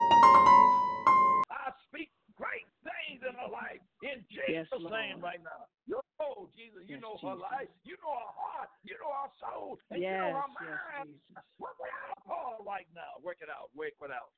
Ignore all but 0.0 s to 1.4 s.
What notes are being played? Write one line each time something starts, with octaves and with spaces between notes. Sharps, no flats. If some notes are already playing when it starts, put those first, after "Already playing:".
Already playing: A#5
A#5
C6
C6
B5
C6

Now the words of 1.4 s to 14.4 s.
I speak great things in her life in Jesus' Yes, name right now. You know, Jesus, you Yes, know her life, you know her heart, you know her soul, and you know her mind. Jesus. Work it out her right now. Work it out. Work it out.